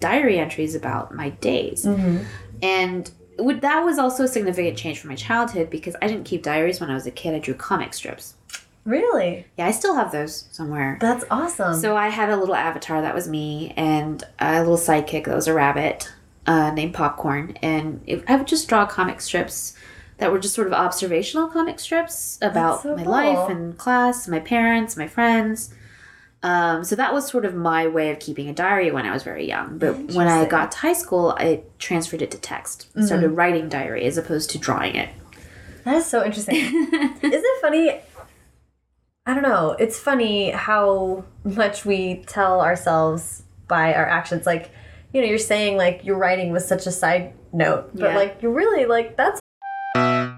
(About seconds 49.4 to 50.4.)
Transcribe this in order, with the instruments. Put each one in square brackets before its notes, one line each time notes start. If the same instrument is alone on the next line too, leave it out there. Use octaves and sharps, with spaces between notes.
[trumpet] G5
[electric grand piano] B2 [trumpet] E5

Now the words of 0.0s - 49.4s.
diary entries about my days. And would, that was also a significant change from my childhood because I didn't keep diaries when I was a kid. I drew comic strips. Really, Yeah, I still have those somewhere. that's awesome. So I had a little avatar that was me, and a little sidekick that was a rabbit uh, named Popcorn, and it, I would just draw comic strips that were just sort of observational comic strips about so my cool. life and class, my parents, my friends. Um, so that was sort of my way of keeping a diary when I was very young. But when I got to high school, I transferred it to text. Started Mm-hmm. writing diary as opposed to drawing it. that is so interesting. Isn't it funny? I don't know. It's funny how much we tell ourselves by our actions. Like, you know, you're saying like your writing was such a side note, but Yeah. like you really like that's